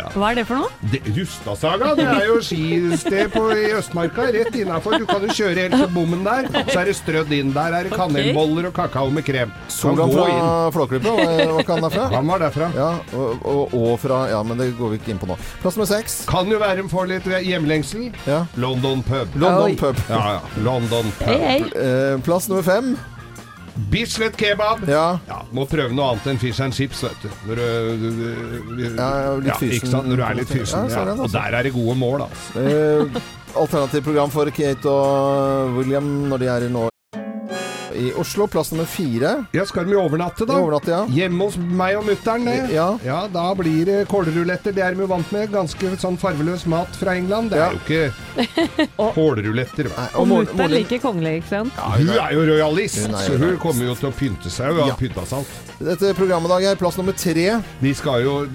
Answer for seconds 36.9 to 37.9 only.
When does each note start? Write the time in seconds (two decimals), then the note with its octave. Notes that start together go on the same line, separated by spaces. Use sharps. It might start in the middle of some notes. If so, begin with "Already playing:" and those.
37.13 G#3 A3 C4 C#5
37.49 C3 F#3 G#3 B3 C#4 G4 G#5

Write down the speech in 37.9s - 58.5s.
i Oslo. Plass nummer fire. Ja, skal de overnatte, da? Overnatte, ja. Hjemme hos meg og mutter'n, det. Ja. da blir det kålruletter. Det er de jo vant med. Ganske sånn farveløs mat fra England. Det Ja. er jo ikke kålruletter. Nei, Og mutter'n liker kongelig, ikke sant? Ja, hun er jo rojalist, Hun er jo så hun rojalist. kommer jo til å pynte seg. Hun har Ja. pynta seg alt. Dette programmet i dag er plass nummer tre. De skal jo